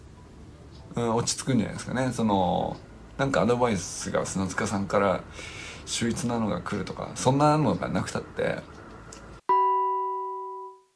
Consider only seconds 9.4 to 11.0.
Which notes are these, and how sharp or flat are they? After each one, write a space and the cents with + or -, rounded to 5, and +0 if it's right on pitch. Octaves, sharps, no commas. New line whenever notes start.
F#4 +45 B5 +0